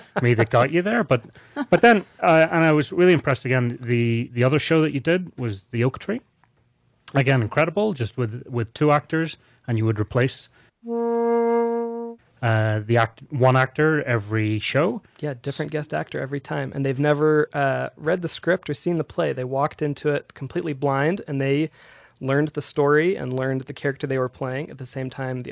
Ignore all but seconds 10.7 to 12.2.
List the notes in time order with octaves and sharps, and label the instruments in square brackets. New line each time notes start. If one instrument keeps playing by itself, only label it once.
[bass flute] A#3